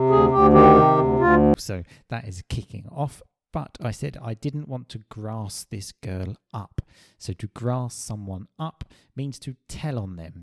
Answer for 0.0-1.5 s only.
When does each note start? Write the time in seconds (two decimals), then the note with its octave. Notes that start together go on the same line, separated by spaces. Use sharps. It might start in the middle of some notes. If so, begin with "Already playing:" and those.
Already playing: C3
0.10 D2 G#4
0.31 D2 G4
0.53 D#3 G4
0.75 C3
0.97 D2
1.19 D2 F4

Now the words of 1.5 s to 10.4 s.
So that is kicking off. But I said I didn't want to grass this girl up. So to grass someone up means to tell on them.